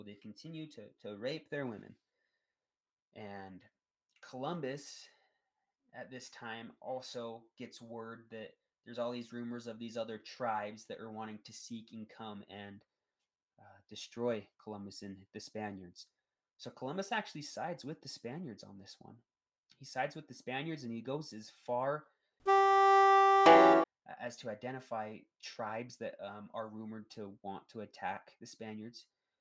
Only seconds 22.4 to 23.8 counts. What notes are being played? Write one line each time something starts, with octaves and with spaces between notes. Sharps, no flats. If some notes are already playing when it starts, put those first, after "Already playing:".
G4
E3 F#3 C#4